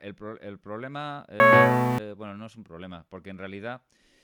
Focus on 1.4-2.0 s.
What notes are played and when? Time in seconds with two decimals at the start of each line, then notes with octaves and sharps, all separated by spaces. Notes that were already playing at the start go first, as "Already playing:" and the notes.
Already playing: B2 A3 C#5
1.52 B2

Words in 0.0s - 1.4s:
el problema,